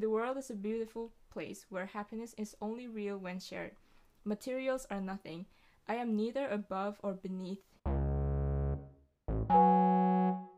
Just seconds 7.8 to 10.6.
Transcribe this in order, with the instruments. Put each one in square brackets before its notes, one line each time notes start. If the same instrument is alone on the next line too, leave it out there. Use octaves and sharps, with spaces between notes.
[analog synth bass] C#2
A1
[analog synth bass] F#3 [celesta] B4 G#5